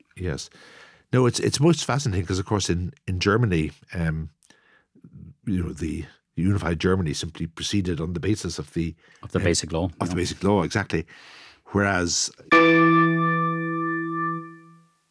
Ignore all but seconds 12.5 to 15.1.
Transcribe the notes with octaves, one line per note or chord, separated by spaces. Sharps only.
E3 D6 A6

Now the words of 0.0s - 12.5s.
Yes. No, it's it's most fascinating because, of course, in in Germany, um, you know, the unified Germany simply proceeded on the basis of the of the uh, basic law of the basic law exactly. Whereas